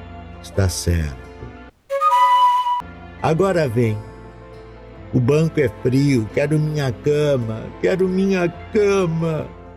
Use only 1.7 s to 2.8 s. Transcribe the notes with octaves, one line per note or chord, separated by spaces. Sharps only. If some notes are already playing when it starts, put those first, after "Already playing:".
C#5
D#6
B5